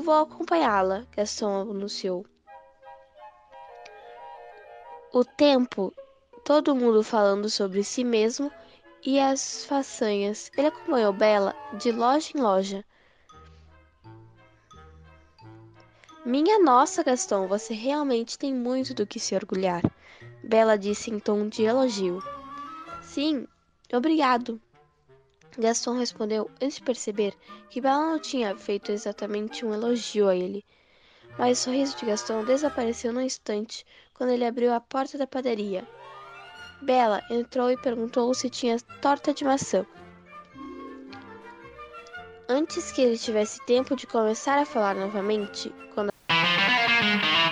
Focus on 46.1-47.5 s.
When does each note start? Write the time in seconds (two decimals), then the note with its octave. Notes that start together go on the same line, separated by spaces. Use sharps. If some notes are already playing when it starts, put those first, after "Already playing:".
46.31 E3
46.44 F3
46.59 G3
46.69 B3
46.78 A#3
46.88 A#3
47.02 G#3
47.23 D#3
47.34 E3